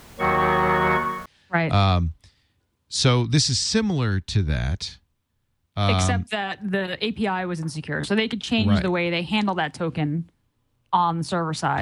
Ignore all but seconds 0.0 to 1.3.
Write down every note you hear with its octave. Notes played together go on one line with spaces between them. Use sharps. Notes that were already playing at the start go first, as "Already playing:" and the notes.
D#2 D#3 F#3 F#4 C#6